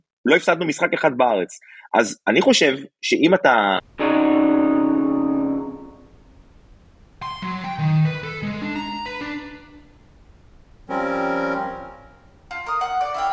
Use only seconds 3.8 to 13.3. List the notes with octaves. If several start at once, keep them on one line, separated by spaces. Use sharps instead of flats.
F2 C#3 D4 D#4 F#4
C6
F#3
G5
D#3
B4
A4
G#3
D4
A#5
B4
D4
F3 G3 C4 C#4 A#4
F4
A#4 D#6
F#5
D5
E4 F5 G5